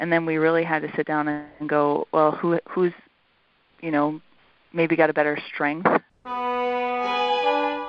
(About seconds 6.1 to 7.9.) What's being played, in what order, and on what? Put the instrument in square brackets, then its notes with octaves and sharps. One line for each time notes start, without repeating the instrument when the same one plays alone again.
[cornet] B3 [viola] B4
[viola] B4 G#5
[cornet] D4